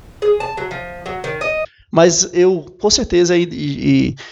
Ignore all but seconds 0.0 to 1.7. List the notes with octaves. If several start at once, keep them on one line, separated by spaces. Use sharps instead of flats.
G#4
A5
F#3
F3
F#3
D#3
D#5